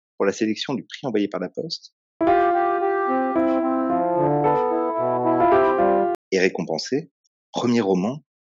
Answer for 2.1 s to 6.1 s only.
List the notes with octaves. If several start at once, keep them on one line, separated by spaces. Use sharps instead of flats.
E4
F4 G4
G4
G4
C4
C4 E4
C4
F3 F4
D3
B3 A4
E4
B2
E4
F4
C4 G4
G3 F4